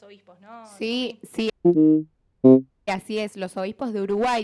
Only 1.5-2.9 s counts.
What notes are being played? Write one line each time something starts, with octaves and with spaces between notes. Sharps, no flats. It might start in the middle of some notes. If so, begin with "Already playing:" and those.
F3
D#3
C3